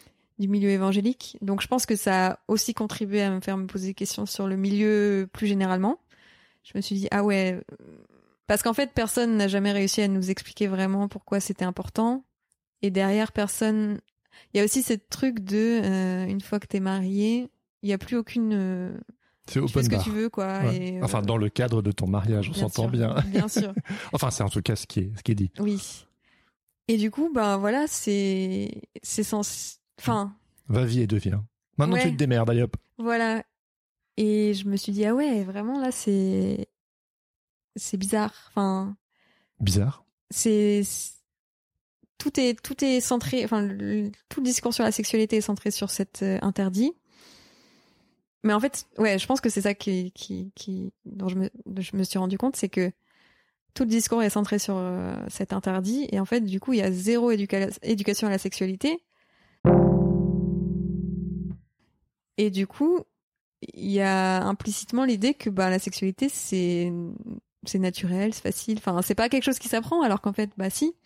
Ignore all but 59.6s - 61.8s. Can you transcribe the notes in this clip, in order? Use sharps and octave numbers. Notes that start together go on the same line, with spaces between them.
C#2 F3 G3